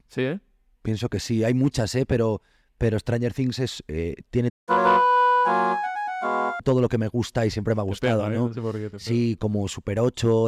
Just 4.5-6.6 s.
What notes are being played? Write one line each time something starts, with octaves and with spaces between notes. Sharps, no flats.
F#3 A#3 F4 B4
C#5
B4
F#3 A#3 F4 G#5
F#5
G#5
F#5
G#3 B3 F#4 F5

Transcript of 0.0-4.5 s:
¿Sí, eh? Pienso que sí, hay muchas, ¿eh? pero, pero Stranger Things es, eh, tiene